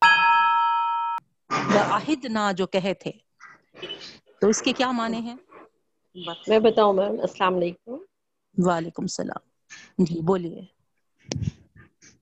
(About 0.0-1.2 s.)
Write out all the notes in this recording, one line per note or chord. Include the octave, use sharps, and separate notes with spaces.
A#5 E6 G#6 D#7 F#7 G7